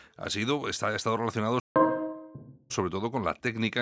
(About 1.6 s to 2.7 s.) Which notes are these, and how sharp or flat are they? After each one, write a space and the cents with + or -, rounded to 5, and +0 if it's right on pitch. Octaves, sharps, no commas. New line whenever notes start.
D#4 +25 C5 +0